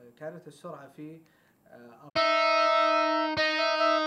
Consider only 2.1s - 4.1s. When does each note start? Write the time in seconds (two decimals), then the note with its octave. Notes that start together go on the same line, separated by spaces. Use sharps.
2.15 D#4 E5
3.37 D#4 D#5
3.58 E5
3.78 E5